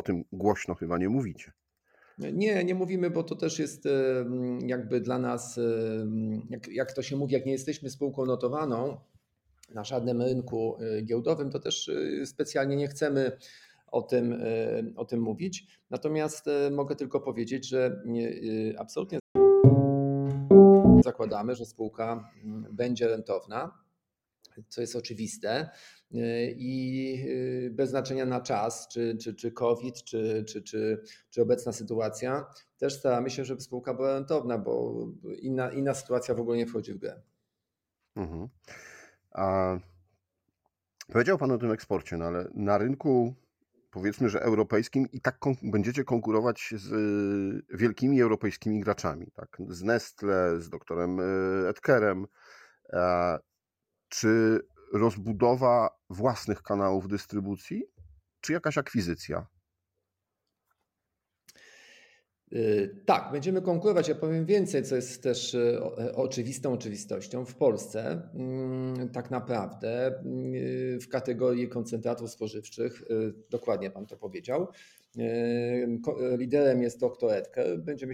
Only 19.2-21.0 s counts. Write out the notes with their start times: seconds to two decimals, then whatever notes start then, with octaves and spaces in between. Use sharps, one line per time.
19.35 G4
19.64 C#3
20.51 G3
20.84 B1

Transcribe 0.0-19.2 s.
tym głośno chyba nie mówicie. Nie, nie mówimy, bo to też jest jakby dla nas, jak, jak to się mówi, jak nie jesteśmy spółką notowaną na żadnym rynku y, giełdowym, to też y, specjalnie nie chcemy o tym, y, o tym mówić. Natomiast mogę tylko powiedzieć, że absolutnie